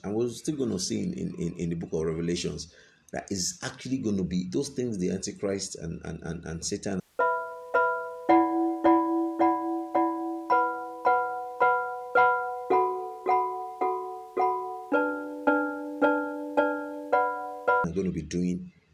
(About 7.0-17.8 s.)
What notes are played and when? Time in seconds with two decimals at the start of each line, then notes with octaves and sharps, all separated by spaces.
7.19 B4 E5 B5
7.74 B4 E5 B5
8.29 E4 D5 F#5 B5
8.84 E4 D5 F#5 B5
9.39 E4 D5 F#5 B5
9.95 E4 D5 F#5 B5
10.50 B4 F#5 B5
11.05 B4 F#5 B5
11.60 B4 F#5 B5
12.15 B4 F#5 B5
12.70 F#4 A4 F#5 B5
13.26 F#4 A4 F#5 B5
13.81 F#4 A4 F#5 B5
14.37 F#4 A4 F#5 B5
14.92 D4 B4 D5 A5
15.47 D4 B4 D5 A5
16.02 D4 B4 D5 A5
16.57 D4 B4 D5 A5
17.13 B4 D5 F#5 B5
17.68 B4 D5 F#5 B5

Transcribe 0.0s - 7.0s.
And we're still going to see in, in, in the book of Revelations that is actually going to be those things the Antichrist and, and, and, and Satan